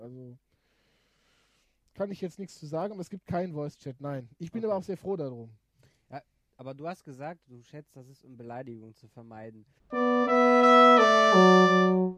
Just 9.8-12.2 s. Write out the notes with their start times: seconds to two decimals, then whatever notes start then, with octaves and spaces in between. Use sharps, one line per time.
9.92 B3 D5
10.27 B3 E5
10.63 E5
10.98 A3 D5
11.33 F#3
11.68 F#3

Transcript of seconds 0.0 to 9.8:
Also kann ich jetzt nichts zu sagen, aber es gibt keinen Voice-Chat, nein. Ich bin Okay. aber auch sehr froh darum. Aber du hast gesagt, du schätzt, das ist, um Beleidigung zu vermeiden.